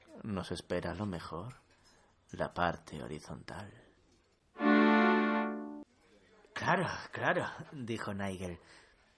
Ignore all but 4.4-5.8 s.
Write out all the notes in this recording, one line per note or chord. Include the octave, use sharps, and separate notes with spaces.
A3 D4 F4 F#4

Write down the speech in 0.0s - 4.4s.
Nos espera lo mejor, la parte horizontal.